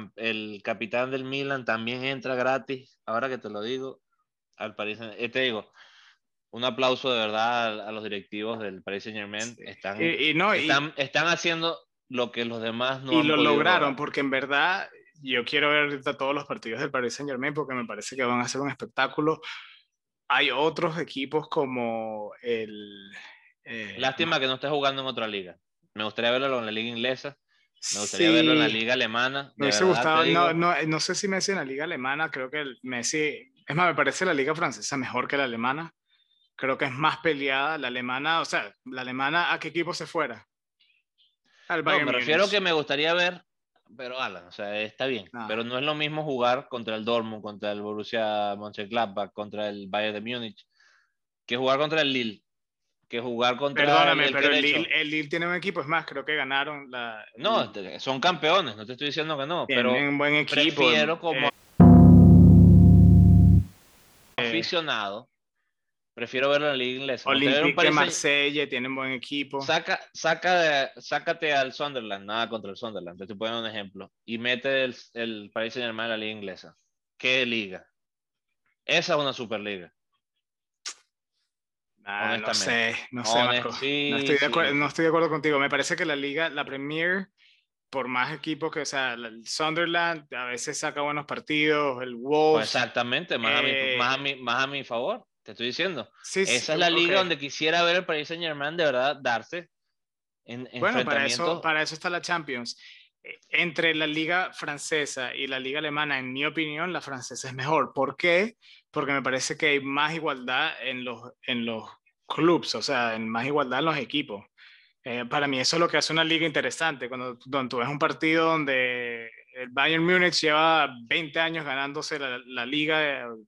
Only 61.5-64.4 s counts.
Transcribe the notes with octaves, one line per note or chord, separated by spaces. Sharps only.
C#2 G2 F3 B3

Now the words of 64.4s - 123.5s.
eh, aficionado, prefiero verlo en la liga inglesa. Olympique de Marsella tiene un buen equipo. Saca, saca de, sácate al Sunderland, nada contra el Sunderland, te estoy poniendo un ejemplo, y mete el, el Paris Saint Germain en la liga inglesa. ¿Qué liga? Esa es una superliga. Ah, no sé, no sé, no, estoy de acuerdo, no estoy de acuerdo contigo. Me parece que la liga, la Premier, por más equipos que, o sea, el Sunderland a veces saca buenos partidos, el Wolves. Pues exactamente, más, a mi, eh, más, a mi, más a mi favor, te estoy diciendo. Esa es la liga donde quisiera ver el Paris Saint Germain de verdad darse en, Bueno, para eso, para eso está la Champions. Eh, entre la liga francesa y la liga alemana, en mi opinión, la francesa es mejor. ¿Por qué? porque me parece que hay más igualdad en los, en los clubs, o sea, en más igualdad en los equipos. Eh, para mí eso es lo que hace una liga interesante, cuando, cuando tú ves un partido donde el Bayern Múnich lleva 20 años ganándose la, la liga,